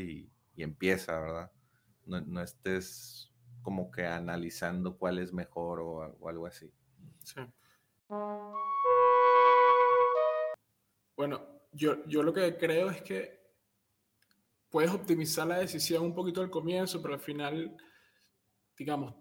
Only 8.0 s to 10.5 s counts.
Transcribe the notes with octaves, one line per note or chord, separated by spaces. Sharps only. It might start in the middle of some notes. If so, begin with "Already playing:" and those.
G#3
C#6
B4
D#5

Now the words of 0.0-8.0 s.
y y empieza, ¿verdad? No, estés como que analizando cuál es mejor o, algo así. Sí.